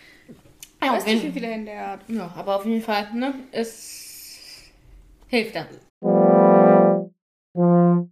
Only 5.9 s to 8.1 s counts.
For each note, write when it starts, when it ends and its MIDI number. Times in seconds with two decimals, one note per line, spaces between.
6.05 7.01 53
6.05 7.01 55
6.05 7.01 57
6.05 7.01 59
7.56 7.98 53